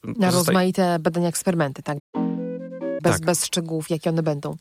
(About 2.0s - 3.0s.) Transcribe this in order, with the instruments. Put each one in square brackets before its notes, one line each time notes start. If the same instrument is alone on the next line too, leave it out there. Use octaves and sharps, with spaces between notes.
[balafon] F3 A3 C4 D#4 G#4 [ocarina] A#4
[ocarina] B4
C5
C5
[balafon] C4 E4 G4 [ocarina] C#5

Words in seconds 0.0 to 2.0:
Na pozostaje... rozmaite badania, eksperymenty, tak?